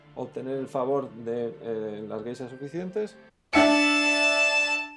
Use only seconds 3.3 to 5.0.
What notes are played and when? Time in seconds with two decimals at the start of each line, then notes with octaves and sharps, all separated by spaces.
3.53 D4 E5 A5 C#7